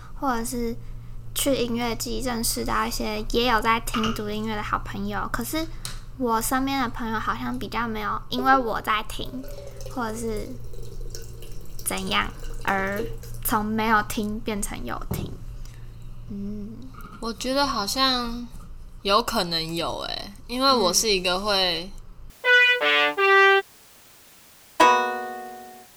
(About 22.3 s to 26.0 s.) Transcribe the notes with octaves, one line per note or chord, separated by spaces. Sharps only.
B4
D3
G4
G#3 A#3 B3 F#4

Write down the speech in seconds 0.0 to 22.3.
或者是去音乐季认识到一些也有在听独立音乐的好朋友。可是我身边的朋友好像比较没有因为我在听，或者是怎样而从没有听变成有听。嗯，我觉得好像有可能有诶、因为我是一个会